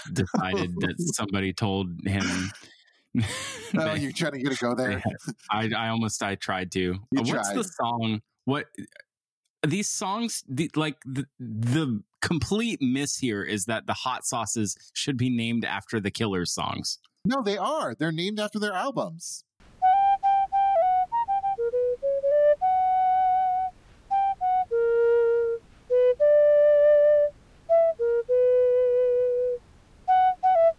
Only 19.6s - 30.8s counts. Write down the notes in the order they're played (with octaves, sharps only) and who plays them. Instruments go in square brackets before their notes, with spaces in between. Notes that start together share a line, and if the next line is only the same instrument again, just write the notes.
[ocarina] F#5
G5
G5
G5
E5
F#5
A#5
G5
G5
A#4
B4
C#5
C#5
D5
F#5
G5
F#5
A#4
B4
D5
E5
A#4
B4
F#5
F#5
E5